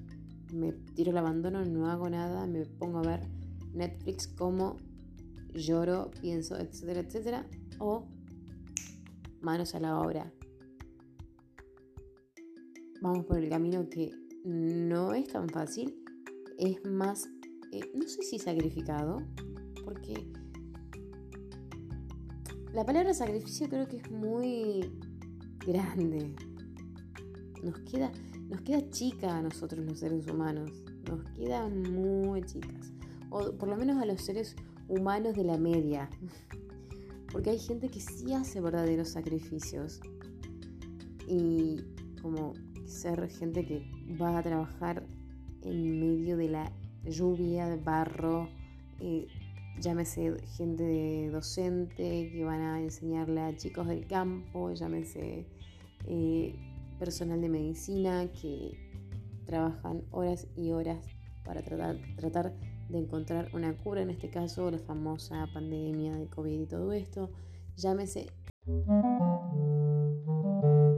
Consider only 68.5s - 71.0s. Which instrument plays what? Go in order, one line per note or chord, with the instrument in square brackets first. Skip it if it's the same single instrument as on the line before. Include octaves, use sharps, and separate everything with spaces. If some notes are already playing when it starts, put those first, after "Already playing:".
[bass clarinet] E2
G#3
B3
F3
D3
D#3
G3
D3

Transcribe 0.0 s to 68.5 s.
me tiro el abandono, no hago nada, me pongo a ver Netflix como lloro, pienso, etcétera, etcétera, o manos a la obra. Vamos por el camino que no es tan fácil, es más, eh, no sé si sacrificado, porque la palabra sacrificio creo que es muy grande. Nos queda, nos queda chica a nosotros los seres humanos, nos queda muy chicas, o por lo menos a los seres humanos de la media, porque hay gente que sí hace verdaderos sacrificios. Y como ser gente que va a trabajar en medio de la lluvia, barro, eh, llámese gente docente que van a enseñarle a chicos del campo, llámese eh, personal de medicina que trabajan horas y horas para tratar, tratar de encontrar una cura, en este caso la famosa pandemia de COVID y todo esto. Llámese